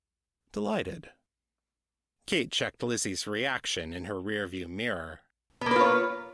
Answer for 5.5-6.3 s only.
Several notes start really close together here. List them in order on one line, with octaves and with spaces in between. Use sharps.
B3 A#3 B4 F4 C#5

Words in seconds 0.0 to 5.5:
Delighted. Kate checked Lizzie's reaction in her rearview mirror.